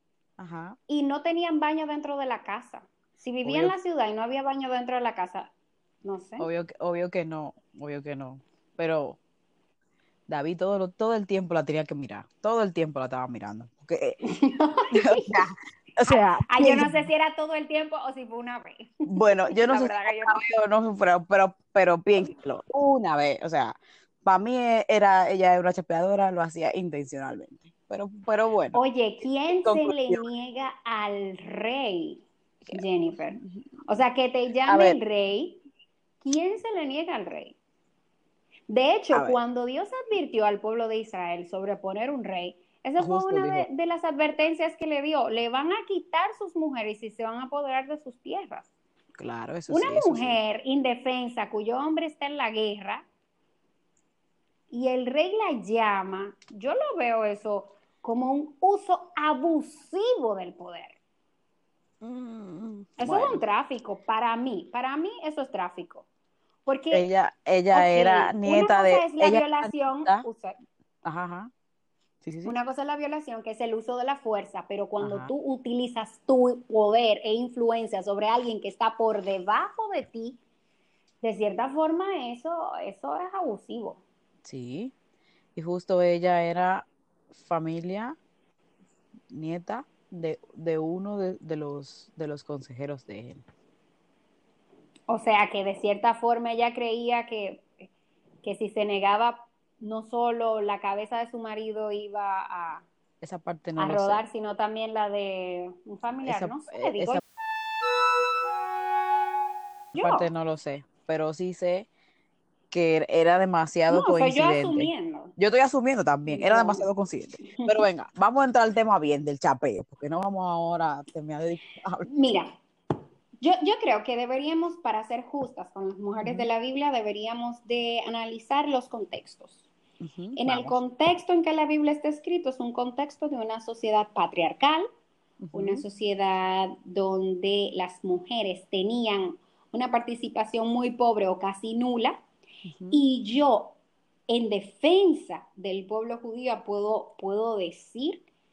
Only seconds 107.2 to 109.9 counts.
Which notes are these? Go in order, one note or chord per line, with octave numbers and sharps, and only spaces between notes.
A5
B4 E6
F#4 G#5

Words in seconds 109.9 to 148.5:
parte no lo sé, pero sí sé que era demasiado no, coincidente. yo asumiendo. Yo estoy asumiendo también, era demasiado coincidente. Pero venga, vamos a entrar al tema bien del chapeo, porque no vamos ahora a terminar de... Mira, yo, yo creo que deberíamos, para ser justas con las mujeres de la Biblia, deberíamos de analizar los contextos. En el contexto en que la Biblia está escrito, es un contexto de una sociedad patriarcal, una sociedad donde las mujeres tenían una participación muy pobre o casi nula, y yo, en defensa del pueblo judío, puedo, puedo decir